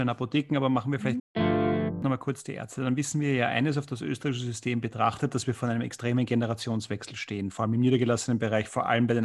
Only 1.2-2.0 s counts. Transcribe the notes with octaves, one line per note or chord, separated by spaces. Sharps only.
G1 D3 F3 A3 F4 G4